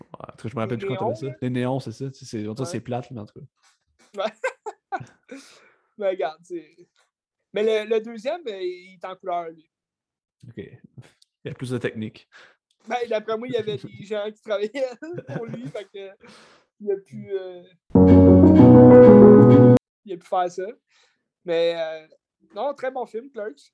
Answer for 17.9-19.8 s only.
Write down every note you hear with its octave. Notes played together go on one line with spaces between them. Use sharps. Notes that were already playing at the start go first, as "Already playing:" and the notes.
F#2
F#2
F#3
D#4
B2
B3
B4
G#3
G#4
B2
B2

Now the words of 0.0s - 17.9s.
En tout cas, je me rappelle plus comment t'appelles ça. Les néons, c'est ça. C'est- On Ouais. c'est plate, mais en tout cas. Mais regarde, c'est. Mais le, le deuxième, ben, il est en couleur, lui. OK. Il y a plus de technique. Ben, d'après moi, il y avait des gens qui travaillaient pour lui, fait que il a pu, euh,